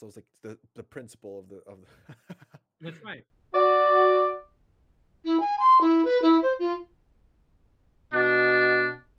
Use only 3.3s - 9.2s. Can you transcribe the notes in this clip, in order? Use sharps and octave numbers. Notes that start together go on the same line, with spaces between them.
F#4 D5
E4
G#5
C6
E4
B4
E4
C5
F4
B2 D4